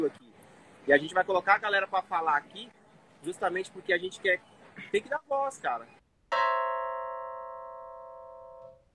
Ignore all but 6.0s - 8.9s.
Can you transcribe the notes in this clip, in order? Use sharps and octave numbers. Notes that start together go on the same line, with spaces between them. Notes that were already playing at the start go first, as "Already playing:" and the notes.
C5 C#5 E5 A#5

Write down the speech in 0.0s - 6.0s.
aqui. E a gente vai colocar a galera para falar aqui, justamente porque a gente quer tem que dar voz, cara.